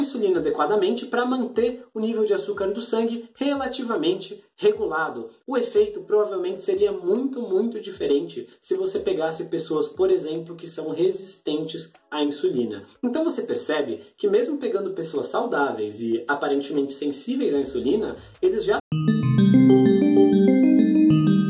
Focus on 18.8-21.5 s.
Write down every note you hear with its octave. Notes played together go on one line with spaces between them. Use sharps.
D#3
A3
C3
G3
C4
G4
A3
D4
G4
G3
C4
D#4
A3
D#4
D#3
G3